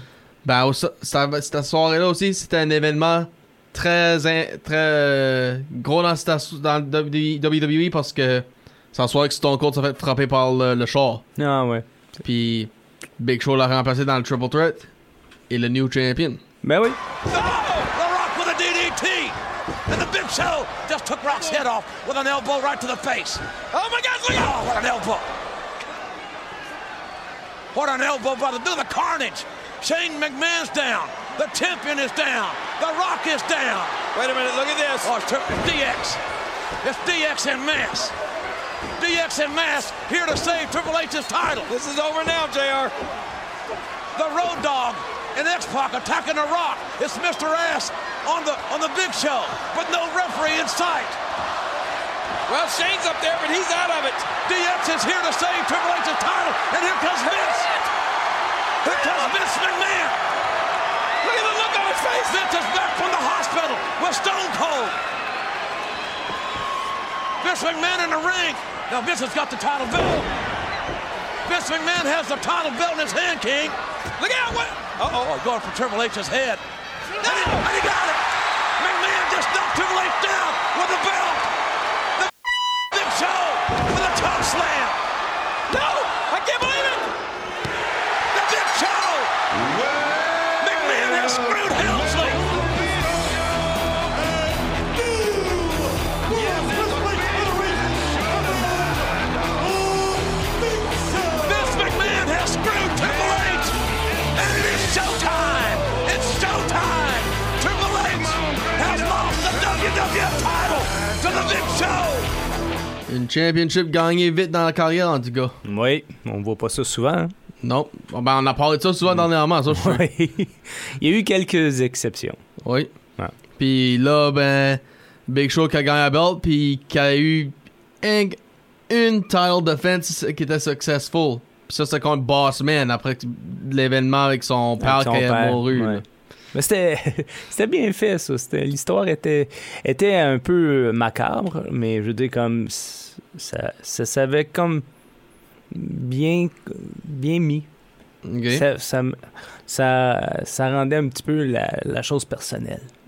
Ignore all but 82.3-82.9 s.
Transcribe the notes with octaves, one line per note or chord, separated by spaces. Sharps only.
B5